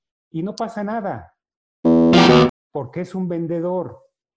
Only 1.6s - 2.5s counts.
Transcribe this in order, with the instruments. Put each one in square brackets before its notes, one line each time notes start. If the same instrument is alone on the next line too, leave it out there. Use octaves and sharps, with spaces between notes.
[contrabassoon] E2
[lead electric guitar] F3 G4
[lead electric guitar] D#2 [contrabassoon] B2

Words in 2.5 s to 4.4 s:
porque es un vendedor.